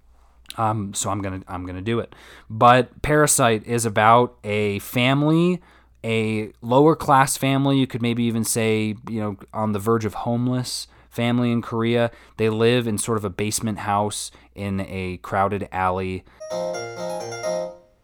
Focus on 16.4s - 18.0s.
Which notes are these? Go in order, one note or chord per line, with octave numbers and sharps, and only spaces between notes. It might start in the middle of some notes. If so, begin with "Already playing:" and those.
Already playing: D#5
F3 C4 D#4
A#2 F5
F3 C4 D#4
G#5
A#2 G5
F5
F3 C4 D#4 D#5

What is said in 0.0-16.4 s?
um, so I'm gonna I'm gonna do it. But Parasite is about a family, a lower class family. You could maybe even say you know on the verge of homeless family in Korea. They live in sort of a basement house in a crowded alley.